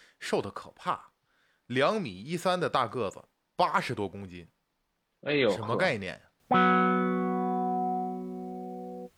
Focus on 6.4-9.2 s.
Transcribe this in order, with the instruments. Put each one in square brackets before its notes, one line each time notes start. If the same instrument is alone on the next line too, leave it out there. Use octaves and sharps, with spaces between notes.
[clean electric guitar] F#3 B3